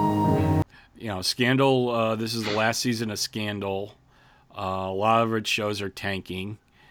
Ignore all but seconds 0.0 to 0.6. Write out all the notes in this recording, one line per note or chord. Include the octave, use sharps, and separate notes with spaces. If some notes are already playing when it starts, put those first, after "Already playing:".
Already playing: G#2 D#3 A#5
F#2 D#3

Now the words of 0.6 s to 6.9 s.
you know, Scandal. Uh, this is the last season of Scandal. Uh, a lot of its shows are tanking,